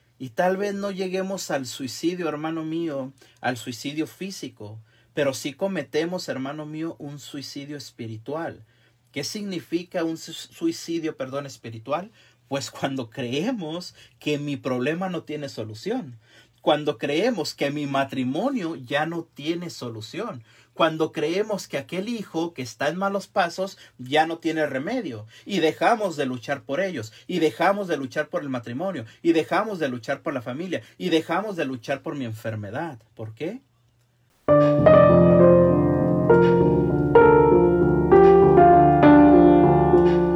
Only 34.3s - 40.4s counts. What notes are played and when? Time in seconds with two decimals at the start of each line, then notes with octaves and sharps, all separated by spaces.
34.48 D3 D5
34.78 F1
34.86 D#5
34.94 D5
35.09 F2
35.30 D5
35.39 F3 C5
35.70 D3
36.00 F1
36.29 F3 A#4
36.60 D2
36.90 D3
37.15 A#4
37.21 D2 A4
37.51 F3
37.81 D2
38.12 F3 G4
38.42 D2
38.57 F4
38.73 D3
39.02 D2 D4
39.33 F3
39.63 D2
39.93 F3